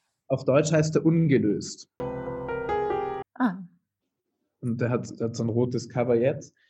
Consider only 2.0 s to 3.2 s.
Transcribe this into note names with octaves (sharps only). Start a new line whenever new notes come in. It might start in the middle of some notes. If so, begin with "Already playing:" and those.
Already playing: C#2 C3 F3 B4
B4
A#4
G#4
G4